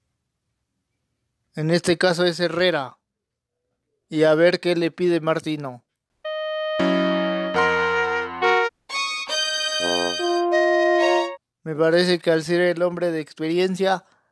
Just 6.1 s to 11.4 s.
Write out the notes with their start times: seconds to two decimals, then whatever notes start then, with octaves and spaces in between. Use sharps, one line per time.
6.25 D#5
6.79 F#3 C#4 E4
7.54 F2 A#4 F#5 C6
8.42 F#4 A#4
8.90 C#6 D#6
9.29 D#5 G6
9.81 F2
10.21 F4
10.51 D#5
10.98 C#5 A#5